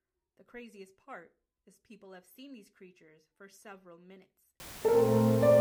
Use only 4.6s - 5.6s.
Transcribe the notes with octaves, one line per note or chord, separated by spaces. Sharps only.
A4
A#2 A3 C4 A#4
D5